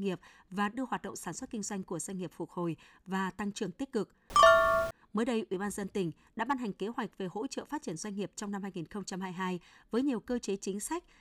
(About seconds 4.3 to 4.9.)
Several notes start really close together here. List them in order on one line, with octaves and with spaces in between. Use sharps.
D6 C#6 E5 F6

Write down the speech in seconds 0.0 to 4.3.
nghiệp và đưa hoạt động sản xuất kinh doanh của doanh nghiệp phục hồi và tăng trưởng tích cực.